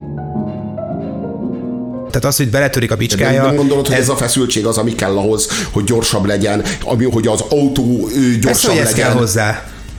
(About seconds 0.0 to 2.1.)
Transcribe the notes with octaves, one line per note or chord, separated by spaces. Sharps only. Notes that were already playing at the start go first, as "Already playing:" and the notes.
Already playing: F1 D#2 D3 F3 G#5
F#5
G#2 F3 G#3 C4 D#4
E5
F1 F2 C#3 E3 G3 F5
C5
A#4
B1 B2 G#3 C4 F4
C5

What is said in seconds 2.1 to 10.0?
Tehát az, hogy beletörik a bicskája. De nem gondolod, hogy ez, ez a feszültség az, ami kell ahhoz, hogy gyorsabb legyen, ami, hogy az autó gyorsabb ez, legyen. Ez kell hozzá.